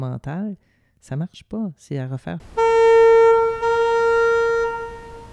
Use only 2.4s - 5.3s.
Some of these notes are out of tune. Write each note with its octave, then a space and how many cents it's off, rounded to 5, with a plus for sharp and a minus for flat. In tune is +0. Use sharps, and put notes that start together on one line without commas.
A#4 -40
A#4 -15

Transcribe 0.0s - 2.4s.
mental. Ça marche pas. C'est à refaire